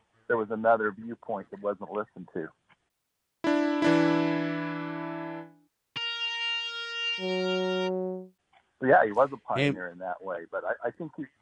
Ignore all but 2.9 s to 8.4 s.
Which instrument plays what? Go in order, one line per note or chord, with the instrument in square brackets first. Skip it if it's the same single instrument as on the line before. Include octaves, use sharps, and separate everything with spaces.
[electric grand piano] D4 E4
E3 D4 E4
[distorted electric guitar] A#4
[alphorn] F#3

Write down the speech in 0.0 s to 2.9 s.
there was another viewpoint that wasn't listened to.